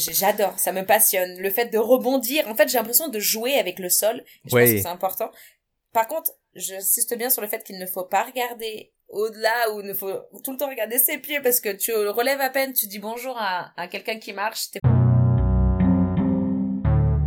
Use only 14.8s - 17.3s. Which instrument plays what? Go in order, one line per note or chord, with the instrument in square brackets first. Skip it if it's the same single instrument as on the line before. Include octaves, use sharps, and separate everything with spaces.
[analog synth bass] F#2 [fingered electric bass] B2 A3
[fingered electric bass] B1
F3 F#3 C4
F3 G3 C4
[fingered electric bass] D2 [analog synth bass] A2